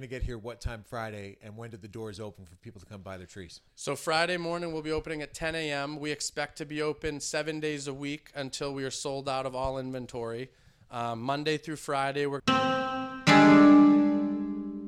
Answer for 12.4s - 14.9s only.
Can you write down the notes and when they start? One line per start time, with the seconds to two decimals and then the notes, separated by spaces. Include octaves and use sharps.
12.48 C4
13.27 G3 G#3 D4 G#4 A4